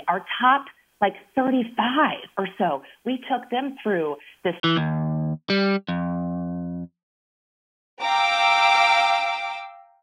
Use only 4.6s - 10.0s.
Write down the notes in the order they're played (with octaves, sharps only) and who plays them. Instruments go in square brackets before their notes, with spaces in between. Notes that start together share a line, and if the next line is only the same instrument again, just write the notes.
[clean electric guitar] E3
D#2
G3
F2
[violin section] F5 G5 A#5 D6 E6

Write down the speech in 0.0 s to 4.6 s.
Our top like 35 or so, we took them through this